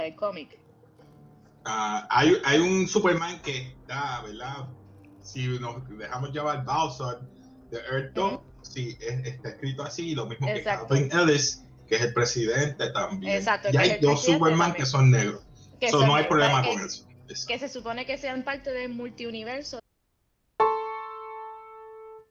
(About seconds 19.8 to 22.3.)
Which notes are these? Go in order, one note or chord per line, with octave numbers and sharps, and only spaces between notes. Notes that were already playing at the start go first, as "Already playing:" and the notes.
A4 A5 C6 C#6